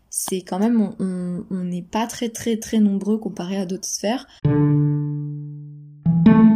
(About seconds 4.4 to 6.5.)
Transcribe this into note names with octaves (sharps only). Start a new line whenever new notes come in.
D3
E3
A3